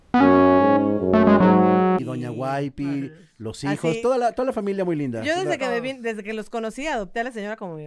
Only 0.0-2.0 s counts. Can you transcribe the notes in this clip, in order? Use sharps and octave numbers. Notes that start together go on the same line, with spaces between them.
B3
F#2 C#4
G#2
F#2
A3
G#3
G#2 F#3